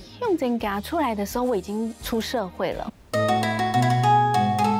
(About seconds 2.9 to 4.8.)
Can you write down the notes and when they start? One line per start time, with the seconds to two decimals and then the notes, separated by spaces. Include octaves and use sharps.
3.13 A2 D#5
3.28 F#4
3.43 E4
3.59 F#4
3.74 B2 F#4
3.82 E4
3.90 F#4
4.03 G#4
4.34 G#2 F#4
4.58 G#4
4.64 A4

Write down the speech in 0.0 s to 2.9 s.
用真嘎出来的时候，我已经出社会了。